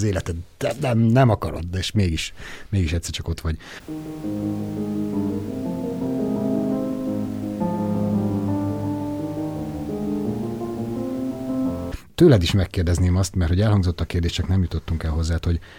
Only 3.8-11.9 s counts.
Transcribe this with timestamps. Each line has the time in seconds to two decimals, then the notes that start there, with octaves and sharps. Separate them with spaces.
3.88 D#3
4.06 D#3
4.23 G#2
4.42 D#3
4.59 D#3
4.77 G#3
4.95 D#3
5.13 G2
5.30 A#3
5.47 C3
5.65 F3
5.83 A#3
6.01 C3
6.19 G#3
6.36 C3
6.53 D#3
6.72 C4
6.90 C4
7.07 G#2
7.24 G#2
7.42 G#2
7.60 F3
7.78 G#2
7.94 G#1
8.13 G3
8.30 G2
8.48 D4
8.66 D3
8.83 D4
9.01 D4
9.19 D#3
9.37 D#3
9.54 D2
9.72 D2
9.89 G#3
10.07 D3
10.25 A#2
10.42 F4
10.61 F4
10.77 A#2
10.95 C4
11.12 C3
11.31 C3
11.49 C4
11.65 F2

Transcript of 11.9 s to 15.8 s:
Tőled is megkérdezném azt, mert hogy elhangzott a kérdés, csak nem jutottunk el hozzá, hogy,